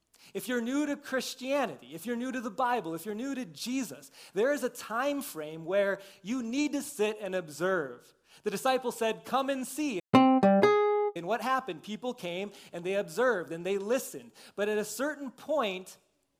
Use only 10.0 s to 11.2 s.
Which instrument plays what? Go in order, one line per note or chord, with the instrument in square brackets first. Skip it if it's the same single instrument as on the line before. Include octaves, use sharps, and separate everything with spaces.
[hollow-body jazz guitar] C4
G3
G#4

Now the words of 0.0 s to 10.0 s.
If you're new to Christianity, if you're new to the Bible, if you're new to Jesus, there is a time frame where you need to sit and observe. The disciples said, Come and see.